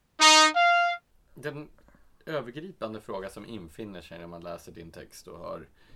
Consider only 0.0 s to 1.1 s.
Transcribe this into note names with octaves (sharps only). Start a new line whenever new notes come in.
D#4
F5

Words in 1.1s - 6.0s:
den övergripande fråga som infinner sig när man läser din text och hör